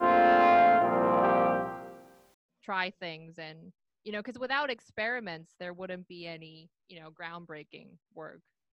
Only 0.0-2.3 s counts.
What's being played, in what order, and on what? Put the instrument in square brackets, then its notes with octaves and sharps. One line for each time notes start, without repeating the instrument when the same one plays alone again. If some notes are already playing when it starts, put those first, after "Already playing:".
Already playing: [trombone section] A#1 A#2 A3 C4 F4
C2 A#2 F3 C4
G4